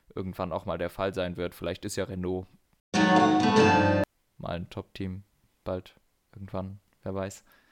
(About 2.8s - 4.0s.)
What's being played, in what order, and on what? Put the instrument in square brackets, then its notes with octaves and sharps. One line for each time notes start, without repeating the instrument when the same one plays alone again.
[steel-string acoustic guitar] D#3 F#3 A3 F#4 A4 C#5
F5 F#5
A3 B3
G2 F3 D#4 D5 G#5 A5